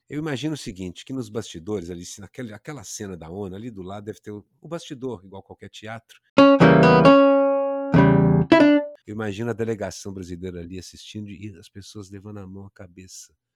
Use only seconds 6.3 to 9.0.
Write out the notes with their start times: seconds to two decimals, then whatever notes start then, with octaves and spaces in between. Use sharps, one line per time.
6.38 C#4
6.60 E2 C#3 E3 G3 A#3
6.83 B3
7.05 C#4
7.94 E2 C#3 G3
8.52 E4
8.60 D4